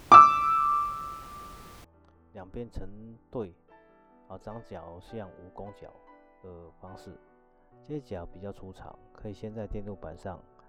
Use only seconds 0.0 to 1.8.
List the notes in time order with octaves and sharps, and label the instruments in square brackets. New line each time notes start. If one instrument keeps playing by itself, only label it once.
[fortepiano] D6 E6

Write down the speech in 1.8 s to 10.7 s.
两边成对。啊，长角像蜈蚣脚的方式，接角比较粗长，可以先在电路板上